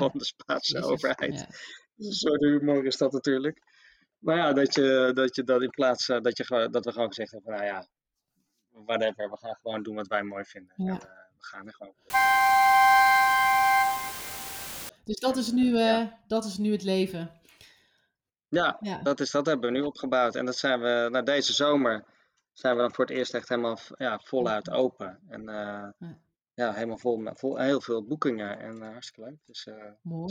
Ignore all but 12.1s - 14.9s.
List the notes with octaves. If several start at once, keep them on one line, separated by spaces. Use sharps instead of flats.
G5 C6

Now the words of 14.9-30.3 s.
Dus dat is, nu, eh, Ja. dat is nu het leven. Ja, Ja. Dat, is, dat hebben we nu opgebouwd. En dat zijn we, nou, deze zomer zijn we dan voor het eerst echt helemaal ja, voluit open. En Ja. helemaal vol met vol, heel veel boekingen. En eh, hartstikke leuk. Dus eh, Mooi.